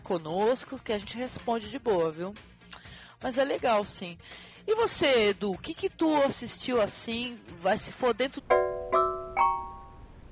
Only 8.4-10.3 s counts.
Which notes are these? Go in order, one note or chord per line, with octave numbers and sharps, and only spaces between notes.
F#4 B4 D5 E5 F#5
F#4 E5 D6 E6
G5 A#5 C#6